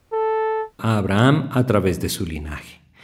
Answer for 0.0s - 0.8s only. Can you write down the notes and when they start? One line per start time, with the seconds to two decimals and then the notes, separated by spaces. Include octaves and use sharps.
0.13 A4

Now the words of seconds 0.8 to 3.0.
a Abraham a través de su linaje.